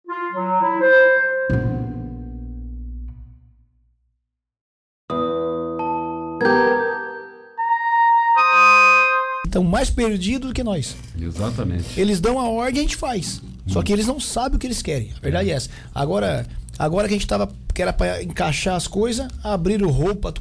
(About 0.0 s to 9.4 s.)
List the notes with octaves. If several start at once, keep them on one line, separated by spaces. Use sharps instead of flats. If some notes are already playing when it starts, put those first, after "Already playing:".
F4
F#3
E4
C5
A#1 B3
E2 D#6
A5
B3 G4 A#4 G6 G#6
A#5
C5 D#6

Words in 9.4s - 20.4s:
estão mais perdidos do que nós. Exatamente. Eles dão a ordem e a gente faz. Só que eles não sabem o que eles querem. A verdade é, essa. Agora, agora que a gente tava. Que era pra encaixar as coisas, abriram roupa do